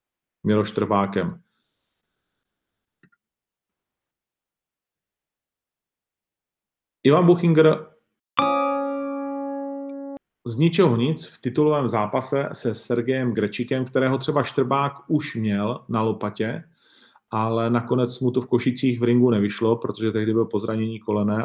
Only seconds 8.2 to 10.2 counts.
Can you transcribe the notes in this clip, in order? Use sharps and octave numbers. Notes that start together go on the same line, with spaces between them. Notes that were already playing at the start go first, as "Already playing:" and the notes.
C#4 C#5 D6 D#6